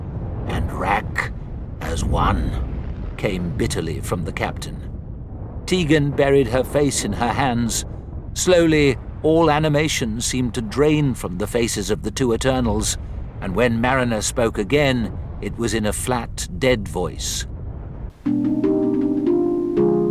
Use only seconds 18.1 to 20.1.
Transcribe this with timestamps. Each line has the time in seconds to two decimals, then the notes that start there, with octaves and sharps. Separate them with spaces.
18.25 B2 G#3 B3 D4
18.45 C4 D#4
18.64 D#4 G4
18.83 B3 D4
18.94 C4
19.01 B3 D4
19.17 D#4
19.27 D4 F4
19.77 D3 F3 G#3 F4 G#4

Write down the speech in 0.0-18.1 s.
And Wrack has won, came bitterly from the captain. Tegan buried her face in her hands. Slowly, all animation seemed to drain from the faces of the two Eternals, and when Marriner spoke again, it was in a flat, dead voice.